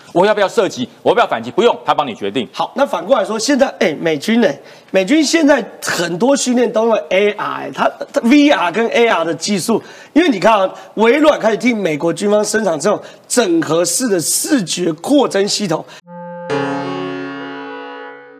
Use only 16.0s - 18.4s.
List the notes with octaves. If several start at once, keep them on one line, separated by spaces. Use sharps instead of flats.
F3
C#3 C#4 A4
F#4
B4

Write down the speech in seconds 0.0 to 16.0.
我要不要射击？我要不要反击？不用，它帮你决定。好，那反过来说，现在，哎，美军呢？美军现在很多训练都用 AR，它它 VR 跟 AR 的技术，因为你看啊，微软开始替美国军方生产这种整合式的视觉扩增系统，